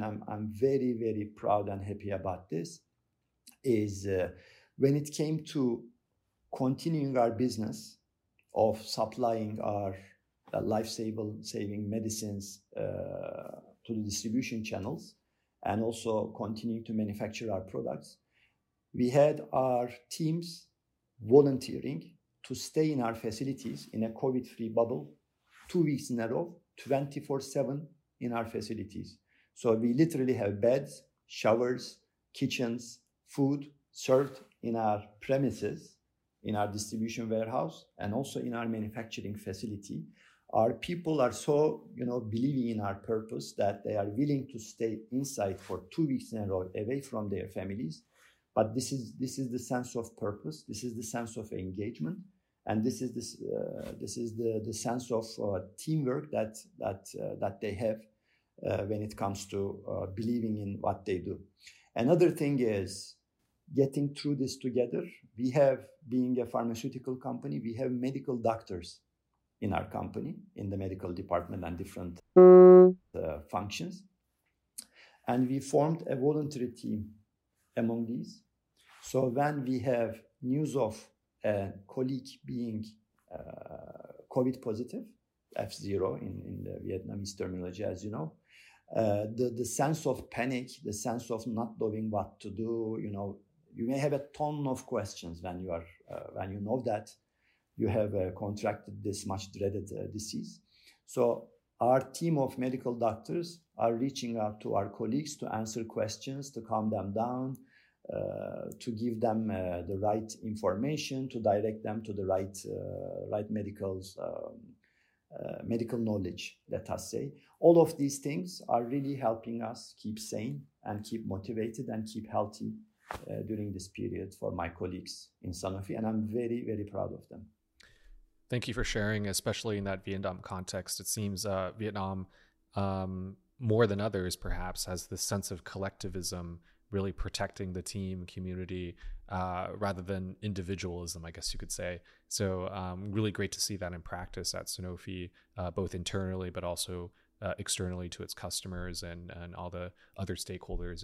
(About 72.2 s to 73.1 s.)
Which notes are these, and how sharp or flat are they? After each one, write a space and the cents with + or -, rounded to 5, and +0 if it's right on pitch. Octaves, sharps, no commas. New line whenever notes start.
F#3 -25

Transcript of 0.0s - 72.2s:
I'm, I'm very, very proud and happy about this, is uh, when it came to continuing our business of supplying our uh, life-saving medicines uh, to the distribution channels and also continuing to manufacture our products. We had our teams volunteering to stay in our facilities in a COVID-free bubble two weeks in a row, 24/7 in our facilities. So we literally have beds, showers, kitchens, food served in our premises in our distribution warehouse and also in our manufacturing facility our people are so you know believing in our purpose that they are willing to stay inside for two weeks in a row away from their families. But this is this is the sense of purpose. This is the sense of engagement. And this is this uh, this is the the sense of uh, teamwork that that uh, that they have uh, when it comes to uh, believing in what they do. Another thing is getting through this together. We have, being a pharmaceutical company, we have medical doctors in our company, in the medical department and different